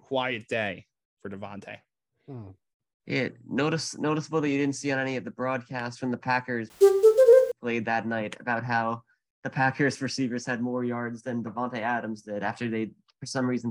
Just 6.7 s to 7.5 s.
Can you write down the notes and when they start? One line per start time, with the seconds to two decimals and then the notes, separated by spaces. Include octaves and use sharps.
6.81 G4
7.03 A4
7.18 C5
7.26 A#4
7.33 C5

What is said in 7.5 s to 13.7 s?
played that night about how the Packers receivers had more yards than Davante Adams did after they for some reason